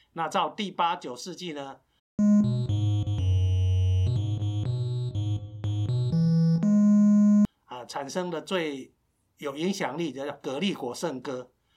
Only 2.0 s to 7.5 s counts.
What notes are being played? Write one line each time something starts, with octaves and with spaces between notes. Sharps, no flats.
G#3
B2
G#2
G#2
F#2
B2
G#2
G#2
B2
G#2
G#2
B2
E3
G#3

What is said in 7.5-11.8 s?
啊，产生的最有影响力的叫《格利果圣歌》